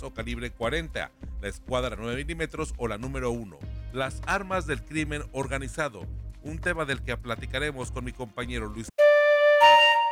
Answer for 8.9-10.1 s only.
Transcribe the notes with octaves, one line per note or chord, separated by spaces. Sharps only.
D5
A#5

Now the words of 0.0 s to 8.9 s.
o calibre 40, la escuadra 9 milímetros o la número 1. Las armas del crimen organizado un tema del que platicaremos con mi compañero Luis